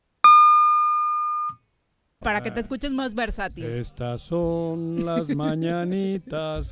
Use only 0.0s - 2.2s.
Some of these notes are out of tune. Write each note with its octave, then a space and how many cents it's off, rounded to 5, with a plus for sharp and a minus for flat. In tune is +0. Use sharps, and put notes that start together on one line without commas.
D#6 -45